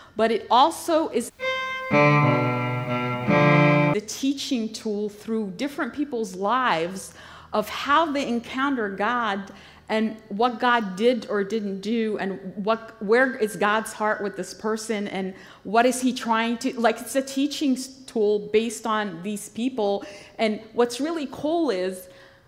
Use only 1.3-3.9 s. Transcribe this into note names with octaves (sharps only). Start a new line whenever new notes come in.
C5
D3
B2
B2
D3 F3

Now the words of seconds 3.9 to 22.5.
a teaching tool through different people's lives of how they encounter god and what god did or didn't do and what where is god's heart with this person and what is he trying to like it's a teaching tool based on these people and what's really cool is